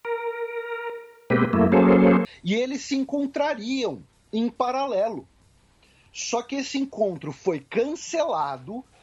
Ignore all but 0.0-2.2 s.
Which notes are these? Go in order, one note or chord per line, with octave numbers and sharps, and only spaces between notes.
A#4
B2 G#3 A#3 C4 G4 B4
F#2 A3 A#3 E4
F#3 A#3 C#4 G#4 A4 C5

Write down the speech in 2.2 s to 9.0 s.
E eles se encontrariam em paralelo. Só que esse encontro foi cancelado